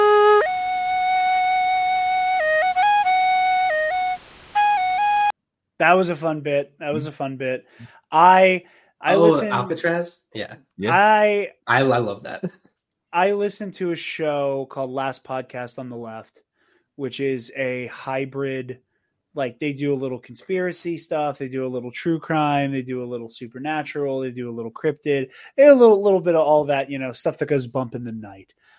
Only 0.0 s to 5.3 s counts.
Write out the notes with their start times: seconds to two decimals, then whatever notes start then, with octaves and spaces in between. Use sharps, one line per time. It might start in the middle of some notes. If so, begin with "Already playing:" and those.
Already playing: G#4
0.41 D#5
0.46 F#5
2.40 D#5
2.62 F#5
2.75 F#5
2.83 G#5
3.05 F#5
3.70 D#5
3.91 F#5
4.55 G#5
4.77 F#5
4.98 G#5